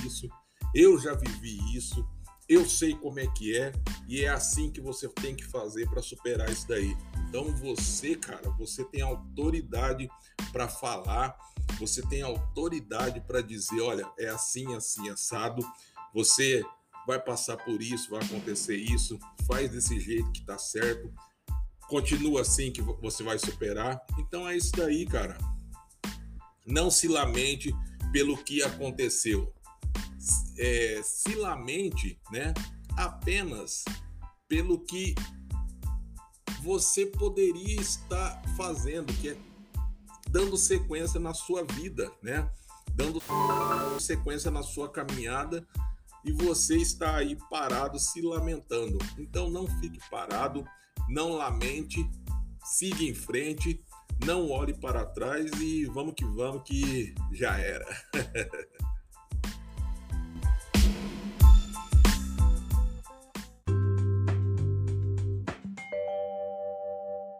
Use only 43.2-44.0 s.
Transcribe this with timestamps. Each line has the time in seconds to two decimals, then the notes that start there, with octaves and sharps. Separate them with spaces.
43.29 D3 G3 D4 C6
43.40 B5
43.50 E6
43.60 D6
43.71 E6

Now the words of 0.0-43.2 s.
isso, eu já vivi isso, eu sei como é que é e é assim que você tem que fazer para superar isso daí. Então você, cara, você tem autoridade para falar, você tem autoridade para dizer, olha, é assim, assim, assado. Você vai passar por isso, vai acontecer isso, faz desse jeito que tá certo, continua assim que você vai superar. Então é isso daí, cara. Não se lamente pelo que aconteceu. É, se lamente, né? Apenas pelo que você poderia estar fazendo, que é dando sequência na sua vida, né? Dando